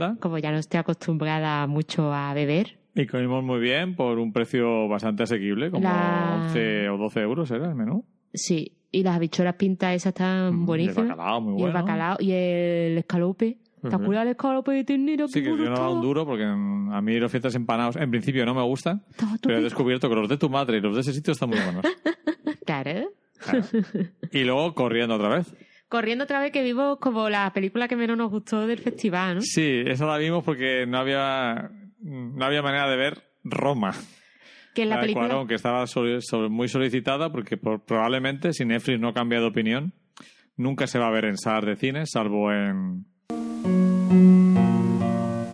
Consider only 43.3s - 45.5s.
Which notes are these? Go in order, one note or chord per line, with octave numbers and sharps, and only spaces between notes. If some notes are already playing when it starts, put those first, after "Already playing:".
Already playing: A#3 D#4
F#3
F#3
A#2
A#2